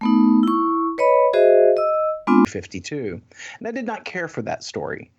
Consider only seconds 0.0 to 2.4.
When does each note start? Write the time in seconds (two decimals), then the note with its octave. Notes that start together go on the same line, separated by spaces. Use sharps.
0.01 A3 B3 D#4
0.43 E4 C#6
0.98 B4 C#5 D#5 B5
1.33 F#4 G#4 C5 D#5 E5
1.77 D#5 E6
2.27 G#3 B3 C4 D4 F4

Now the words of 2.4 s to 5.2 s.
52. And I did not care for that story.